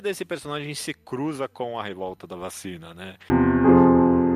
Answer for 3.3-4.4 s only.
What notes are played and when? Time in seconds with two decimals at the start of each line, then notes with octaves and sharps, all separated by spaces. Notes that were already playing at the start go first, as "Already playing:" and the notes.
Already playing: E2 C3 F3
3.64 F2 C3 F3 G#4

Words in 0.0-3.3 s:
desse personagem se cruza com a revolta da vacina, né?